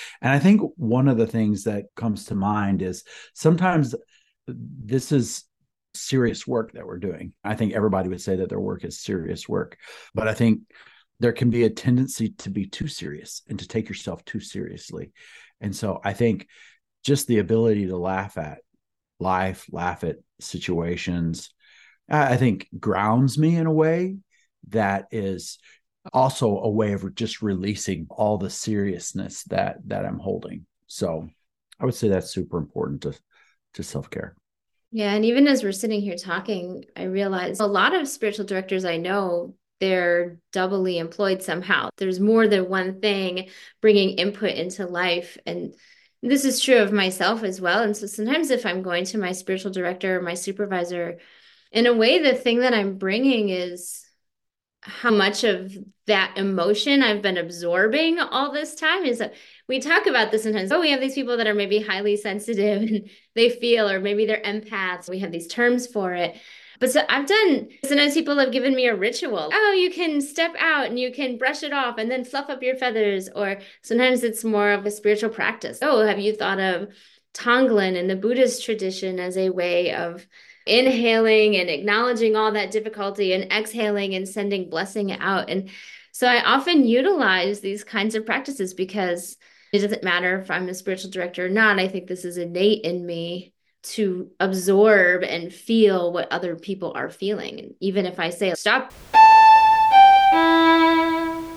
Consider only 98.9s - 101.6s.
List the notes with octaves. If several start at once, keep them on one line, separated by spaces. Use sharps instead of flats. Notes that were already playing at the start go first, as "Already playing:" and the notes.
A5
G5
E4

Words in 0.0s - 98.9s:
And I think one of the things that comes to mind is sometimes this is serious work that we're doing. I think everybody would say that their work is serious work, but I think there can be a tendency to be too serious and to take yourself too seriously. And so I think just the ability to laugh at life, laugh at situations, I think grounds me in a way that is also a way of just releasing all the seriousness that that I'm holding. So I would say that's super important to to self-care. Yeah, and even as we're sitting here talking, I realize a lot of spiritual directors I know they're doubly employed somehow. There's more than one thing bringing input into life and this is true of myself as well. And so sometimes if I'm going to my spiritual director or my supervisor, in a way, the thing that I'm bringing is how much of that emotion I've been absorbing all this time is that we talk about this sometimes. Oh, we have these people that are maybe highly sensitive and they feel, or maybe they're empaths. We have these terms for it. But so I've done, sometimes people have given me a ritual. Oh, you can step out and you can brush it off and then fluff up your feathers. Or sometimes it's more of a spiritual practice. Oh, have you thought of Tonglen in the Buddhist tradition as a way of inhaling and acknowledging all that difficulty and exhaling and sending blessing out? And so I often utilize these kinds of practices because it doesn't matter if I'm a spiritual director or not. I think this is innate in me to absorb and feel what other people are feeling. And even if I say, stop